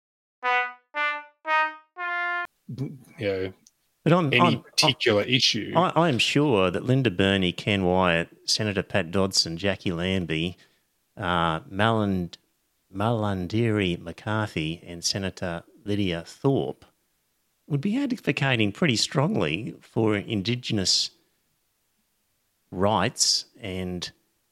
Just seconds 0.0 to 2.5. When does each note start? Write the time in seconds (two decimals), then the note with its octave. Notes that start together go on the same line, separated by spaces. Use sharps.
0.44 B3
0.95 D4
1.47 D#4
1.99 F4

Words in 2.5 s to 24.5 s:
you know But on, any on, particular issue. I, I am sure that Linda Burney, Ken Wyatt, Senator Pat Dodson, Jacqui Lambie, uh, Maland, Malarndirri McCarthy, and Senator Lydia Thorpe would be advocating pretty strongly for Indigenous rights and